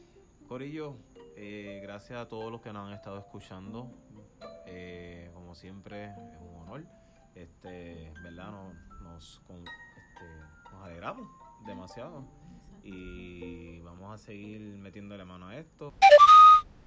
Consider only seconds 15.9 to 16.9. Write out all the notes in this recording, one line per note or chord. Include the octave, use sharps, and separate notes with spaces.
G5
D5
D6
D#6